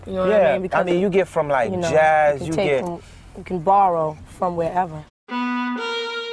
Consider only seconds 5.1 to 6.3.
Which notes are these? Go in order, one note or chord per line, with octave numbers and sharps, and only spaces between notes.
B3
A#4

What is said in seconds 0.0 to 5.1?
You know what yeah, I mean? Because I mean, you get from like you know, jazz, you, you, take get. From, you can borrow from wherever.